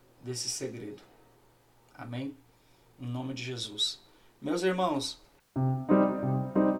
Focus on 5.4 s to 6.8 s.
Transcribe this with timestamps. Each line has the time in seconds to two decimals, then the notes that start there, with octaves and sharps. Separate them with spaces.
5.56 C3
5.89 G3 C4 D#4
6.22 C3
6.55 G3 C4 D#4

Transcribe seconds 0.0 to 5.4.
desse segredo. Amém? Em nome de Jesus. Meus irmãos,